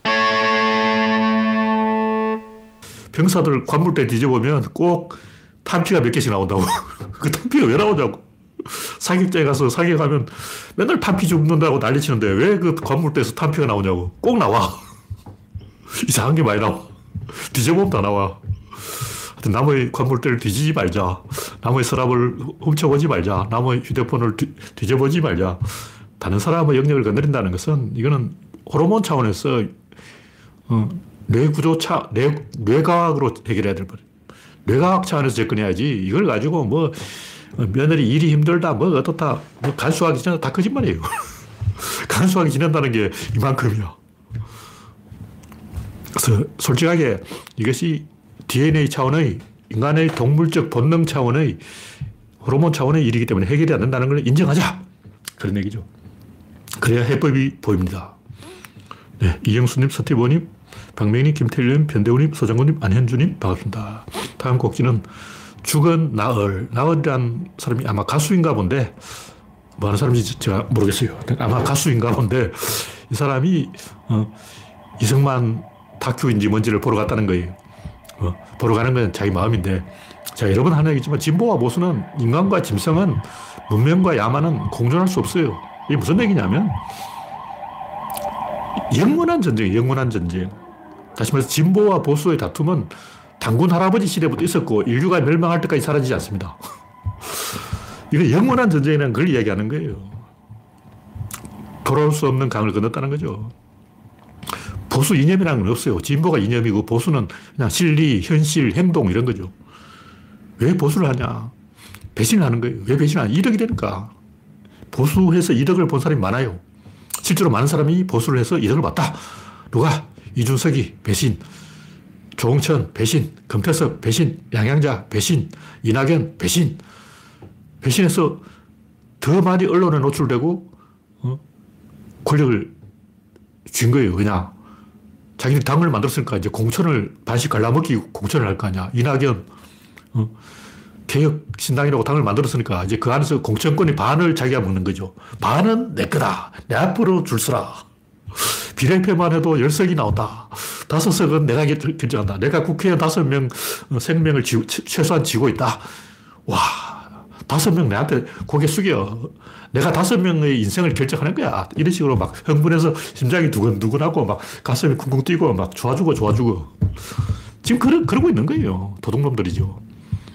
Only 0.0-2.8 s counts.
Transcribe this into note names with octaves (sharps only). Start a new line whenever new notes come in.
A3 C#5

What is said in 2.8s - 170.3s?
병사들 관물대 뒤져보면 꼭 탄피가 몇 개씩 나온다고. 그 탄피가 왜 나오냐고. 사격장에 가서 사격하면 맨날 탄피 줍는다고 난리 치는데 왜 그 관물대에서 탄피가 나오냐고. 꼭 나와. 이상한 게 많이 나와. 뒤져보면 다 나와. 남의 관물대를 뒤지지 말자. 남의 서랍을 훔쳐보지 말자. 남의 휴대폰을 뒤, 뒤져보지 말자. 다른 사람의 영역을 건드린다는 것은 이거는 호르몬 차원에서 어, 뇌구조 차, 뇌, 뇌과학으로 해결해야 될 거예요. 뇌과학 차원에서 접근해야지. 이걸 가지고 뭐, 며느리 일이 힘들다, 뭐, 어떻다, 뭐, 간수하기 전에 다 거짓말이에요. 간수하기 지낸다는 게 이만큼이야. 그래서 솔직하게 이것이 DNA 차원의 인간의 동물적 본능 차원의 호르몬 차원의 일이기 때문에 해결이 안 된다는 걸 인정하자. 그런 얘기죠. 그래야 해법이 보입니다. 네, 이영수님, 서티보님, 박명희, 김태일님, 변대우님, 서정구님, 안현주님, 반갑습니다. 다음 곡지는 죽은 나을. 나을이란 사람이 아마 가수인가 본데, 뭐 하는 사람인지 제가 모르겠어요. 아마 가수인가 본데, 이 사람이, 어, 이승만 다큐인지 뭔지를 보러 갔다는 거예요. 어, 보러 가는 건 자기 마음인데, 자, 여러분 하나 얘기지만, 진보와 보수는 인간과 짐승은 문명과 야만은 공존할 수 없어요. 이게 무슨 얘기냐면, 영원한 전쟁, 영원한 전쟁. 다시 말해서 진보와 보수의 다툼은 당군 할아버지 시대부터 있었고 인류가 멸망할 때까지 사라지지 않습니다. 이거 영원한 전쟁이라는 걸 이야기하는 거예요. 돌아올 수 없는 강을 건넜다는 거죠. 보수 이념이라는 건 없어요. 진보가 이념이고 보수는 그냥 실리, 현실, 행동 이런 거죠. 왜 보수를 하냐? 배신을 하는 거예요. 왜 배신을 하냐? 이득이 되니까. 보수해서 이득을 본 사람이 많아요. 실제로 많은 사람이 보수를 해서 이득을 봤다. 누가? 이준석이 배신, 조홍천 배신, 금태섭 배신, 양양자 배신, 이낙연 배신. 배신해서 더 많이 언론에 노출되고 어? 권력을 쥔 거예요. 그냥 자기들 당을 만들었으니까 이제 공천을 반씩 갈라먹기 공천을 할 거 아니야. 이낙연 어? 개혁 신당이라고 당을 만들었으니까 이제 그 안에서 공천권이 반을 자기가 먹는 거죠. 반은 내 거다. 내 앞으로 줄 서라. 비례표만 해도 10석이 나온다. 다섯 석은 내가 결정한다. 내가 국회의원 다섯 명 어, 생명을 지 최소한 지고 있다. 와, 다섯 명 내한테 고개 숙여. 내가 다섯 명의 인생을 결정하는 거야. 이런 식으로 막 흥분해서 심장이 두근두근하고 막 가슴이 쿵쿵 뛰고 막 좋아주고 좋아주고. 지금 그러, 그러고 있는 거예요. 도둑놈들이죠.